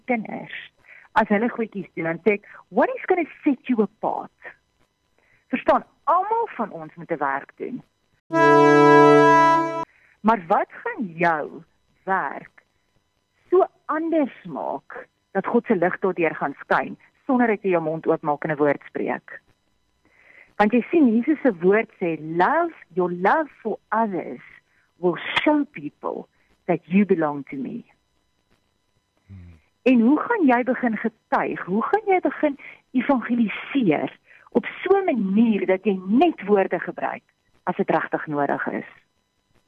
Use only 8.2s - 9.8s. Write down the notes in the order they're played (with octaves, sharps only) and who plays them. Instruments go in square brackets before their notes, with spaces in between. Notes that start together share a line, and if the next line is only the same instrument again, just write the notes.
[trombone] D3 [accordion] E4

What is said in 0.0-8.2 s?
kinders. As hulle goedjies doen, dan sê ek, "What is going to set you apart?" Verstaan, almal van ons moet 'n werk doen.